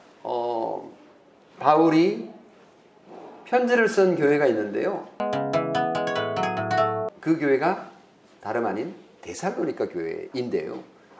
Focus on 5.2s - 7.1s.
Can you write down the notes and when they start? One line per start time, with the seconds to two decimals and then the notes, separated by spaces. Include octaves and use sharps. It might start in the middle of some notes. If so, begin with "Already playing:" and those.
Already playing: G#3 B3
5.33 C#3
5.53 E3
5.75 B3
5.95 G#3
6.07 C#5
6.15 A2 B4
6.36 F#3
6.43 G#4
6.57 A2
6.71 F#4
6.78 A3